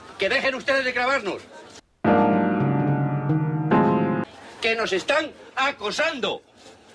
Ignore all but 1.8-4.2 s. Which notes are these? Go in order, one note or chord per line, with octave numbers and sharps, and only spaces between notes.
G#2 F3 G3 A#3 D4
F#3
C#3
D3
C#3
D#3
A2 F3 F#3 G#3 C4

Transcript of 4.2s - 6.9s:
Que nos están acosando.